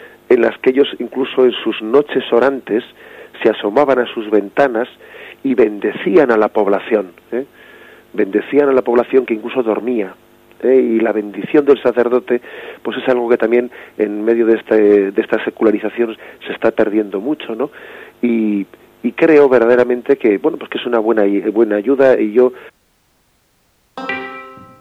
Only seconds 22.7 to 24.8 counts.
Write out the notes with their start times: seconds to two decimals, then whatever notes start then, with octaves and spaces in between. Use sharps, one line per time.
23.97 C4
24.09 G4